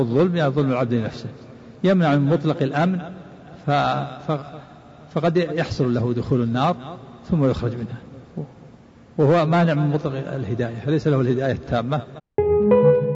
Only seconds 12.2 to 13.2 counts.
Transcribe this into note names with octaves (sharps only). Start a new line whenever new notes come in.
E2 G#4
G#3
B4
D3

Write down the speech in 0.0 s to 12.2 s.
الظلم يعني ظلم العبد لنفسه يمنع من مطلق الأمن ف... ف... فقد يحصل له دخول النار ثم يخرج منها وهو مانع من مطلق الهداية فليس له الهداية التامة